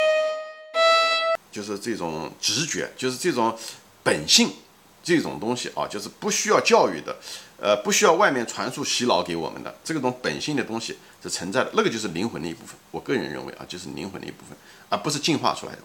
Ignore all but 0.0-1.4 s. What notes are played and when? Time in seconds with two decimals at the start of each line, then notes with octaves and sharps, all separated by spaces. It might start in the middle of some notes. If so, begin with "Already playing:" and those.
Already playing: D#5
0.76 E5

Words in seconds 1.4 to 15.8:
就是这种直觉，就是这种本性，这种东西啊，就是不需要教育的，呃，不需要外面传输洗脑给我们的这个种本性的东西是存在的，那个就是灵魂的一部分。我个人认为啊，就是灵魂的一部分，而不是进化出来的。